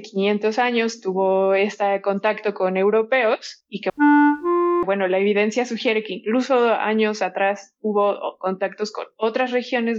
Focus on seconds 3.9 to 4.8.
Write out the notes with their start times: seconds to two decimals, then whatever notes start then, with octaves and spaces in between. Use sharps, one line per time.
4.00 D4
4.43 F4